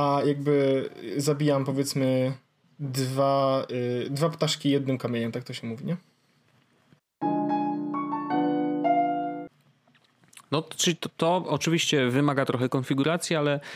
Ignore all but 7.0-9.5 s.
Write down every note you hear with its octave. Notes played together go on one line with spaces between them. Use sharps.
D3 F3 G#3 G#5
G#5
C#6
A5
D3 F3 B3 D4 F#5
F5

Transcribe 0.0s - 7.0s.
A jakby zabijam powiedzmy dwa, y, dwa ptaszki jednym kamieniem, tak to się mówi, nie?